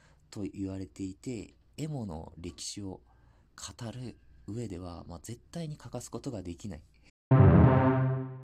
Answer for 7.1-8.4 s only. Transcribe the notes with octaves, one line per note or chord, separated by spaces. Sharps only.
C3
G2
E2
G#2
C3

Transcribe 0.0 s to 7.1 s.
と言われていて、エモの歴史を語る上では、まあ、絶対に欠かすことができない